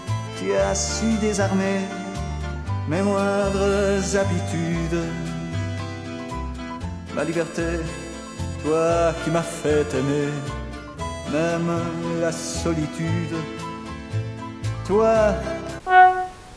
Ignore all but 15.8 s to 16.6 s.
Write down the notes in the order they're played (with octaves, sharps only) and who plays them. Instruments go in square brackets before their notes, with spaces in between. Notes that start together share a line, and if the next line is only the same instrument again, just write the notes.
[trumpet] F#4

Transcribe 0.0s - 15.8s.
tu as su désarmer mes moindres habitudes. La liberté, toi qui m'as fait aimer même la solitude. Toi